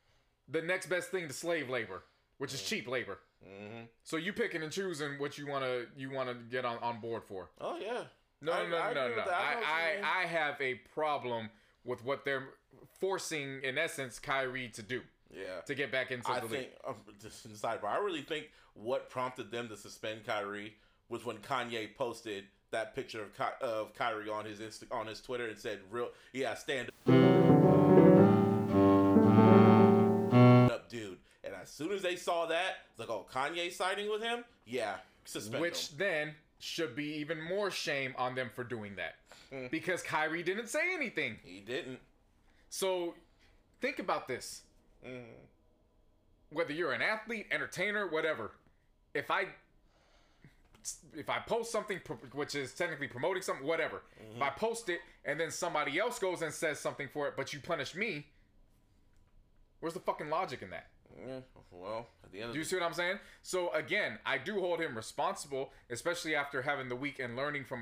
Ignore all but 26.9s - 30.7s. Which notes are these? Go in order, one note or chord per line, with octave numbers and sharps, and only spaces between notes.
C3 E3
F#3
E3
D3
G2 F#3
F#3
E3
F#3
A2 G3
G2
A3
A2 G3
A3
F#3
G3
F#3
G3
B2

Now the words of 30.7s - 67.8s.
up, dude." And as soon as they saw that, it's like, "Oh, Kanye siding with him? Yeah, suspend Which him." then should be even more shame on them for doing that. Because Kyrie didn't say anything. He didn't. So think about this. Whether you're an athlete, entertainer, whatever. If I if I post something which is technically promoting something, whatever. If I mm-hmm. post it and then somebody else goes and says something for it, but you punish me, where's the fucking logic in that? Yeah. Well, at the end Do you the see what I'm saying? So again, I do hold him responsible, especially after having the week and learning from